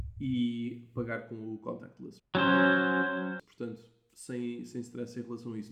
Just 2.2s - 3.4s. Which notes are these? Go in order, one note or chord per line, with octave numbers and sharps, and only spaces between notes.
F#3 C#4 C5